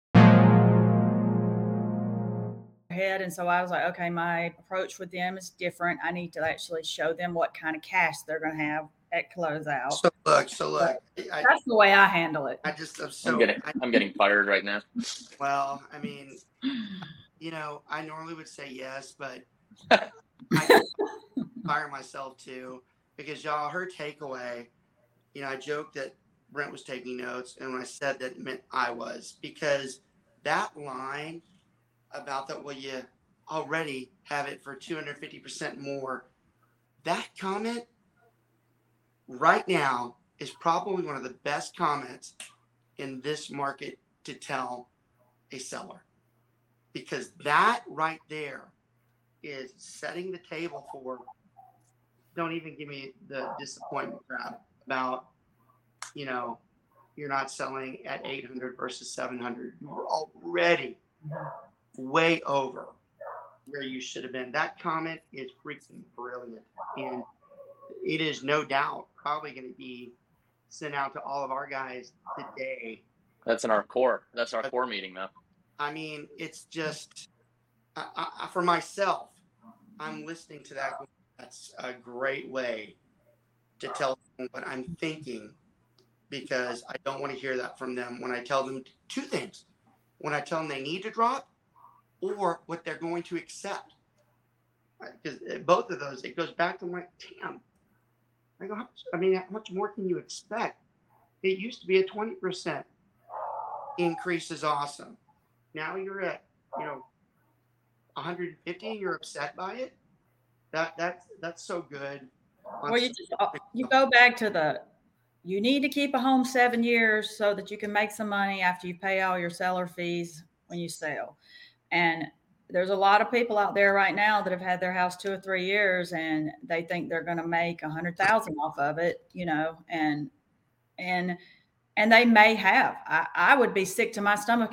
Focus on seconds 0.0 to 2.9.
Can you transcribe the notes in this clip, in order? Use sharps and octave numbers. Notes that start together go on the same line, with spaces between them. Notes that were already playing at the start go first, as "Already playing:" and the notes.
A#2 F3 F#3 G#3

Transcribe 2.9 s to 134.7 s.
head. And so I was like, okay, my approach with them is different. I need to actually show them what kind of cash they're going to have at closeout. So look, so look. I, That's the way I handle it. I just I'm so I'm getting I, I'm getting fired right now. well. I mean, you know, I normally would say yes, but I fire myself too because y'all, her takeaway. You know, I joked that Brent was taking notes, and when I said that, it meant I was because that line about that, well, you already have it for 250% more. That comment right now is probably one of the best comments in this market to tell a seller. Because that right there is setting the table for don't even give me the disappointment crap about you know you're not selling at 800 versus 700 you're already way over where you should have been. That comment is freaking brilliant. And it is no doubt probably going to be sent out to all of our guys today. That's in our core. That's our core meeting, though. I mean, it's just I, I, for myself. I'm listening to that. That's a great way to tell them what I'm thinking because I don't want to hear that from them when I tell them two things. When I tell them they need to drop or what they're going to accept. Because eh, both of those, it goes back to my, damn. I go, I mean, how much more can you expect? It used to be a 20% increase is awesome. Now you're at, you know, 150 and you're upset by it. That that's that's so good. Well, you just uh, you go back to the you need to keep a home seven years so that you can make some money after you pay all your seller fees when you sell. And there's a lot of people out there right now that have had their house two or three years and they think they're going to make a hundred thousand off of it, you know, and, and, and they may have. I, I would be sick to my stomach